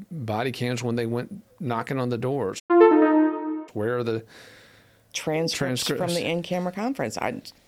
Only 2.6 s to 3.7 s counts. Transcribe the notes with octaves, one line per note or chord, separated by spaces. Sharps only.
F4
A4
D#4
D#4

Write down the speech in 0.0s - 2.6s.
the body cams when they went knocking on the doors?